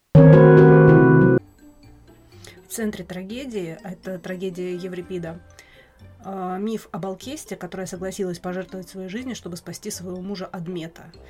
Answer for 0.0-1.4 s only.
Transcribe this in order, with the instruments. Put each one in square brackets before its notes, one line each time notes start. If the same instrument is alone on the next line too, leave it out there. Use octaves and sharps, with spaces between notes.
[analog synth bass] D#3 [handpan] C4 A#4 C#5
[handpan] A3 F#4 B4
F#4 G4 B4
C3 E4
F#3